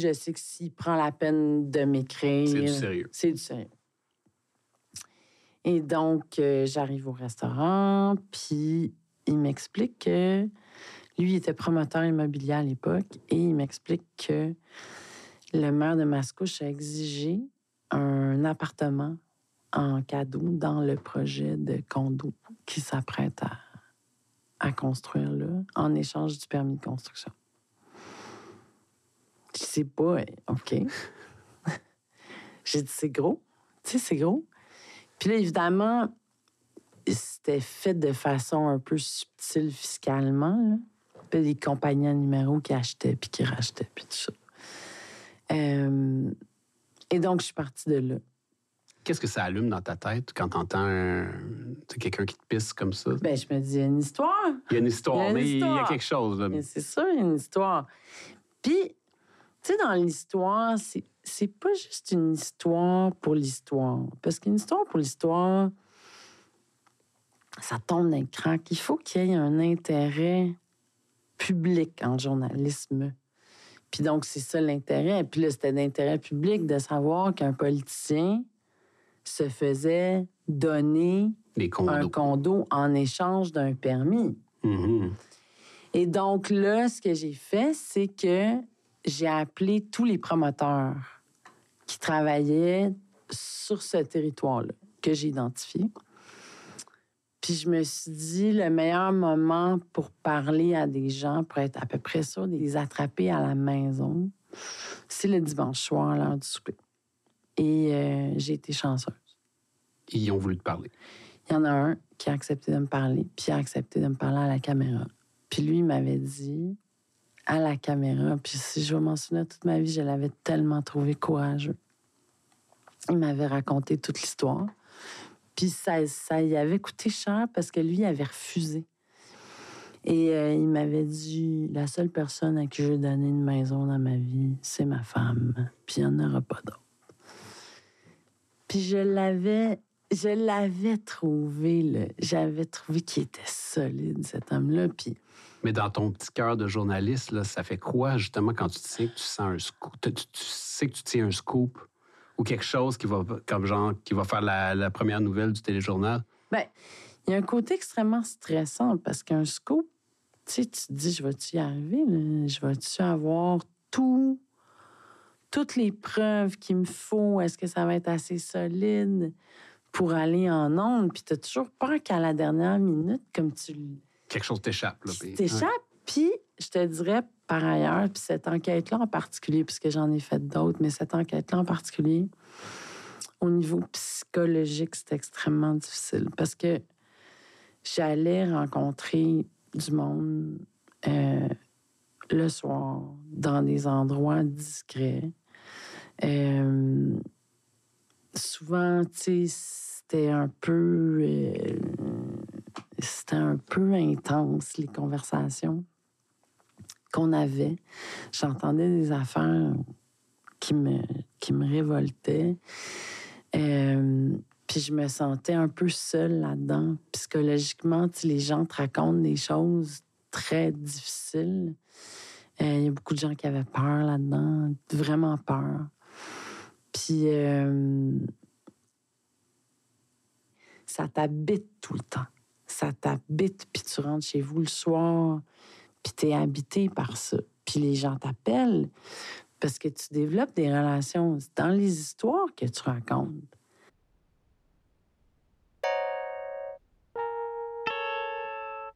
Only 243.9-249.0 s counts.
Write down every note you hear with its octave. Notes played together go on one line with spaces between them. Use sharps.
C5 C#5 D#5 F#5 A#5
A#4 G#5 A#5
A4 C#5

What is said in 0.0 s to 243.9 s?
Je sais que s'il prend la peine de m'écrire... C'est du sérieux. C'est du sérieux. Et donc, euh, j'arrive au restaurant, puis il m'explique que lui il était promoteur immobilier à l'époque et il m'explique que le maire de Mascouche a exigé un appartement en cadeau dans le projet de condo qui s'apprête à, à construire là, en échange du permis de construction. Je sais pas, OK. J'ai dit, c'est gros. Tu sais, c'est gros. Puis là, évidemment, c'était fait de façon un peu subtile fiscalement. Là. Puis des compagnies à numéro qui achetaient puis qui rachetaient, puis tout ça. Euh, et donc, je suis partie de là. Qu'est-ce que ça allume dans ta tête quand t'entends quelqu'un qui te pisse comme ça? Ben, je me dis, il y a une histoire. Il y a une histoire, Il mais il y a quelque chose. là. Mais C'est sûr, il y a une histoire. Puis, tu sais, dans l'histoire, c'est, c'est pas juste une histoire pour l'histoire. Parce qu'une histoire pour l'histoire, ça tombe d'un crack. Il faut qu'il y ait un intérêt public en journalisme. Puis donc, c'est ça l'intérêt. Puis là, c'était d'intérêt public de savoir qu'un politicien se faisait donner un condo en échange d'un permis. Mhm. Et donc là, ce que j'ai fait, c'est que j'ai appelé tous les promoteurs qui travaillaient sur ce territoire-là, que j'ai identifié. Puis je me suis dit, le meilleur moment pour parler à des gens, pour être à peu près sûr de les attraper à la maison, c'est le dimanche soir, à l'heure du souper. Et euh, j'ai été chanceuse. Ils ont voulu te parler. Il y en a un qui a accepté de me parler, puis il a accepté de me parler à la caméra. Puis lui, il m'avait dit à la caméra, puis si je m'en souviens toute ma vie, je l'avais tellement trouvé courageux. Il m'avait raconté toute l'histoire. Puis ça, ça y avait coûté cher parce que lui, il avait refusé. Et euh, il m'avait dit la seule personne à qui je vais donner une maison dans ma vie, c'est ma femme. Puis il n'y en aura pas d'autre. Puis je l'avais je l'avais trouvé. J'avais trouvé qu'il était solide, cet homme-là. Puis Mais dans ton petit cœur de journaliste, là, ça fait quoi, justement, quand tu sais que tu sens un scoop, tu, tu sais que tu tiens un scoop ou quelque chose qui va, comme genre, qui va faire la, la première nouvelle du téléjournal? Ben, il y a un côté extrêmement stressant parce qu'un scoop, tu sais, tu te dis, je vais-tu y arriver? là? Je vais-tu avoir tout, toutes les preuves qu'il me faut? Est-ce que ça va être assez solide pour aller en ondes? Puis tu as toujours peur qu'à la dernière minute, comme tu Quelque chose t'échappe. Là, puis- je te dirais, par ailleurs, puis cette enquête-là en particulier, puisque j'en ai fait d'autres, mais cette enquête-là en particulier, au niveau psychologique, c'est extrêmement difficile parce que j'allais rencontrer du monde euh, le soir dans des endroits discrets. Euh, souvent, tu sais, c'était un peu... euh, c'était un peu intense, les conversations qu'on avait. J'entendais des affaires qui me, qui me révoltaient. Euh, puis je me sentais un peu seule là-dedans. Psychologiquement, les gens te racontent des choses très difficiles. Il y a beaucoup de gens qui avaient peur là-dedans, vraiment peur. Puis euh, ça t'habite tout le temps. Ça t'habite, puis tu rentres chez vous le soir, puis t'es habité par ça. Puis les gens t'appellent parce que tu développes des relations dans les histoires que tu racontes.